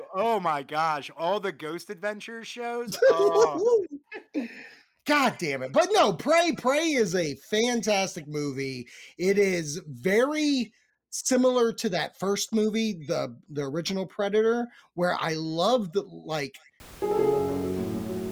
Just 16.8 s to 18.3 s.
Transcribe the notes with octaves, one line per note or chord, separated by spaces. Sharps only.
F#3 G#4
A4
C#3 G#4
F#2
F#2
F#3
A2
A2
F#3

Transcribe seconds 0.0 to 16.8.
Oh my gosh, all the Ghost Adventures shows. Oh, God damn it. But no, Prey, Prey is a fantastic movie. It is very similar to that first movie, the the original Predator, where I loved like